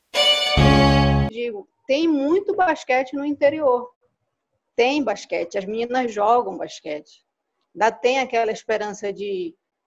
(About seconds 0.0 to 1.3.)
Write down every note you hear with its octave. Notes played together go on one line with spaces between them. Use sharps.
D5 F#5
C#2 C#4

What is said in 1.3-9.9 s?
digo, tem muito basquete no interior. Tem basquete, as meninas jogam basquete. Ainda tem aquela esperança de,